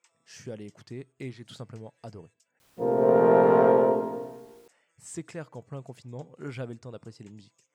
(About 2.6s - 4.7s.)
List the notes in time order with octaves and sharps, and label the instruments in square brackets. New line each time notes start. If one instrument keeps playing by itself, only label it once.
[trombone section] A#1 C3 F3 A3 A#4